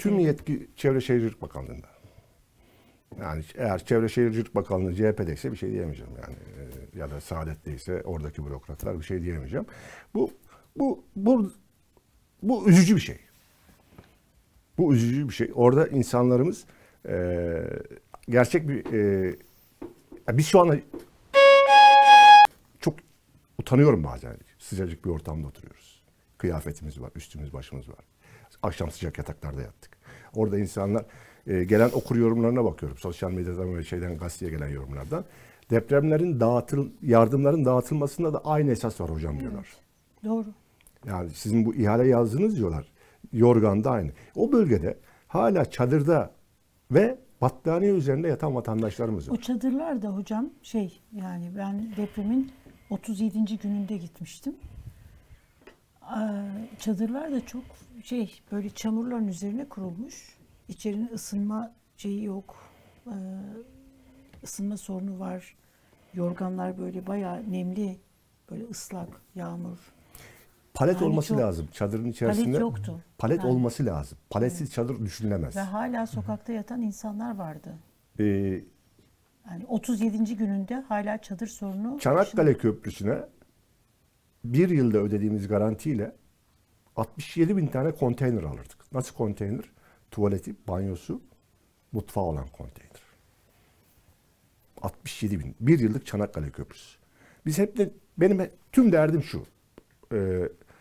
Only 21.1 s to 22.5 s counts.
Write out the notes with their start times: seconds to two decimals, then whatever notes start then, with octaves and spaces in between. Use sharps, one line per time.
21.35 C#5
21.69 G#5
22.04 G#5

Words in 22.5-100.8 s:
çok utanıyorum bazen. Sıcacık bir ortamda oturuyoruz. Kıyafetimiz var, üstümüz başımız var. Akşam sıcak yataklarda yattık. Orada insanlar e, gelen okur yorumlarına bakıyorum. Sosyal medyadan ve şeyden gazeteye gelen yorumlardan. Depremlerin dağıtıl yardımların dağıtılmasında da aynı esas var hocam diyorlar. Doğru. Yani sizin bu ihale yazdınız diyorlar. Yorgan'da aynı. O bölgede hala çadırda ve battaniye üzerinde yatan vatandaşlarımız O var. çadırlar da hocam şey yani ben depremin 37. gününde gitmiştim. Çadırlar da çok şey böyle çamurların üzerine kurulmuş. İçerinin ısınma şeyi yok. Ee, ısınma sorunu var. Yorganlar böyle bayağı nemli. Böyle ıslak, yağmur. Palet Yani olması çok- lazım. Çadırın içerisinde yoktu. palet Yani. olması lazım. Paletsiz çadır düşünülemez. Ve hala sokakta yatan insanlar vardı. Ee, Yani 37. gününde hala çadır sorunu. Çanakkale Köprüsü'ne bir yılda ödediğimiz garantiyle 67 bin tane konteyner alırdık. Nasıl konteyner? Tuvaleti, banyosu, mutfağı olan konteyner. 67 bin. Bir yıllık Çanakkale Köprüsü. Biz hep de, benim tüm derdim şu. Ee,